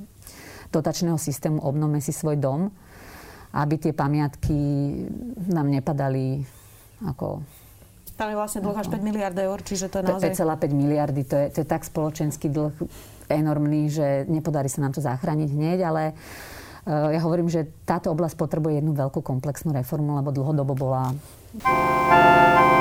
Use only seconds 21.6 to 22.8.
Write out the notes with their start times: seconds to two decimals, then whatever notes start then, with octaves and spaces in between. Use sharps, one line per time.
21.65 D2 C3 F3 G5 C6
22.10 F5 A5
22.56 G5 C6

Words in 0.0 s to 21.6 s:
dotačného systému Obnome si svoj dom, aby tie pamiatky nám nepadali ako tam je vlastne dlh až 5 miliard eur, čiže to je naozaj... 5,5 miliardy, to je, to je tak spoločenský dlh enormný, že nepodarí sa nám to zachrániť hneď, ale eh, ja hovorím, že táto oblasť potrebuje jednu veľkú komplexnú reformu, lebo dlhodobo bola